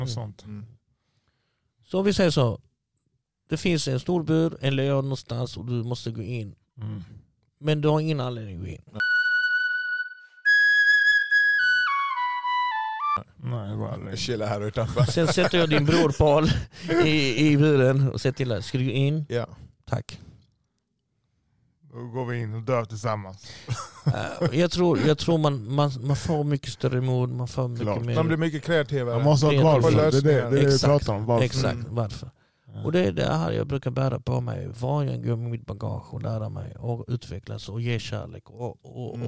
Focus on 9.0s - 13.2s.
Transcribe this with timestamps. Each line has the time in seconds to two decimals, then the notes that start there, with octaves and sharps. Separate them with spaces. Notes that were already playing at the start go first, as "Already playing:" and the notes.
Already playing: F#6
10.46 G#6
11.31 G#6
11.59 F#6
11.87 C#6
12.10 C6
12.16 B5
12.43 B5
12.72 A5
13.00 D6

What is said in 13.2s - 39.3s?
Nej, aldrig. Jag chillar här utanför. Sen sätter jag din bror Paul i, i buren och säger till dig, ska du gå in? Ja. Tack. Då går vi in och dör tillsammans. Eh, jag tror, jag tror man, man, man får mycket större mod, man får mycket Klart. mer... Man blir mycket kreativare. Man måste ha kvar det. Det är det, det, är det vi Exakt. pratar om. Varför? Exakt, Mm. varför? Ja. Och det är det här jag brukar bära på mig gång jag går med mitt bagage och lära mig och utvecklas och ge kärlek och, och, Mm.